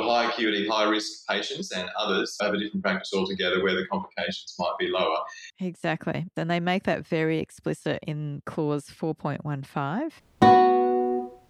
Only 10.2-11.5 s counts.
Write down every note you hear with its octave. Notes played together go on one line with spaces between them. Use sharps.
B3 F#4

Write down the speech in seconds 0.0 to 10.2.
high acuity, high risk patients, and others have a different practice altogether where the complications might be lower. Exactly. Then they make that very explicit in clause 4.15